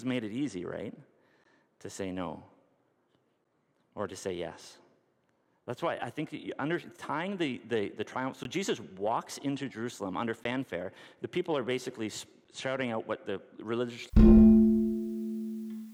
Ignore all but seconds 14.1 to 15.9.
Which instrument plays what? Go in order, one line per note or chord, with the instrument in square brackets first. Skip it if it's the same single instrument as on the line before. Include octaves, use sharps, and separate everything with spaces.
[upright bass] A3 F4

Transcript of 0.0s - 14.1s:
made it easy, right? To say no or to say yes. That's why I think under, tying the, the, the triumph, so Jesus walks into Jerusalem under fanfare. The people are basically shouting out what the religious